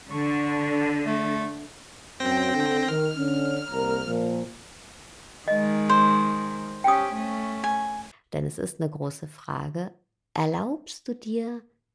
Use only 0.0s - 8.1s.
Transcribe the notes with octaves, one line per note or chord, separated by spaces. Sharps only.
D3 C#6
A3
F#2 C4 G5 A#6
D3
D#3 F6
D3 C#4
C2 A#3 A#5
A#2 F3
D#3 G#3 D#5
C5
C#4 G4 G5 D#6
A3 C#4
G#5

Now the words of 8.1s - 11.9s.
denn es ist eine große Frage, erlaubst du dir